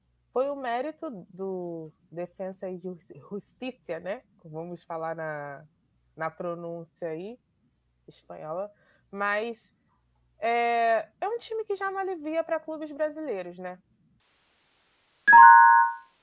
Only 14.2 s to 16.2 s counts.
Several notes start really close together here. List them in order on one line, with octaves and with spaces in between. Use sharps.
G#6 A#5 C6 F#6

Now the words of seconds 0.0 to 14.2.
Foi o mérito do Defensa e Justiça, né? Vamos falar na, na pronúncia aí, espanhola. Mas é, é um time que já não alivia para clubes brasileiros, né?